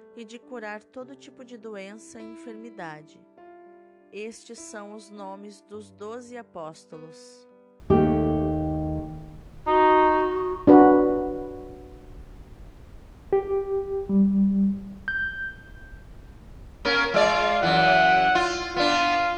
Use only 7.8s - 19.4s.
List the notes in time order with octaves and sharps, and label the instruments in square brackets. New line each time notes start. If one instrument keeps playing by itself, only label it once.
[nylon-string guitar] D#2 A3 G4
[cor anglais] D#4 [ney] F#4
[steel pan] D4 F#4 B4
[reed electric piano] G4
G3
G6
[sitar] A#3 C#4 A#4
[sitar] G#3 D5 [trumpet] F4
[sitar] F#2 E3 [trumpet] F#5
[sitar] F4
[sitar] B3 D4 [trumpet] F4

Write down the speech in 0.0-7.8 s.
e de curar todo tipo de doença e enfermidade. Estes são os nomes dos doze apóstolos.